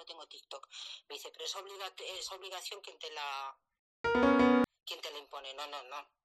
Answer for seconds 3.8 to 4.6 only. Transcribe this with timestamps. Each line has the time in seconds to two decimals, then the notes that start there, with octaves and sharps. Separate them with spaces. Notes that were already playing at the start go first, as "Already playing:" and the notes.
4.04 A#4
4.15 B3
4.23 C#4
4.39 B3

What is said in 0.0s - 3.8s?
tengo TikTok, me dice, pero es, obliga es obligación quien te, la,